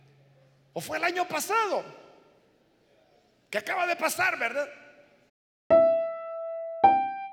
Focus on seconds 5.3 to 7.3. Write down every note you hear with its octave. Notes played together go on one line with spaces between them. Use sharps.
E5
G5